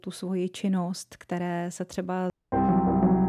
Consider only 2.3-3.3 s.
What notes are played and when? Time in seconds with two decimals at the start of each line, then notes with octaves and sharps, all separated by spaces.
2.52 C2 C4
2.68 F#3
2.86 C2
3.02 F#3